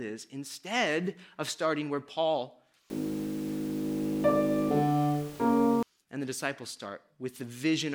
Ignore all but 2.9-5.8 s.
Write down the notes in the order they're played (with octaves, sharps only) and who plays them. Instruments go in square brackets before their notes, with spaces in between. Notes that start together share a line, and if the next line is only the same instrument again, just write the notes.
[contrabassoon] G#1
[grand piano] D5
[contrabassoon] D3
[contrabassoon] C#3 [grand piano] A#3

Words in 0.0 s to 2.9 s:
is instead of starting where Paul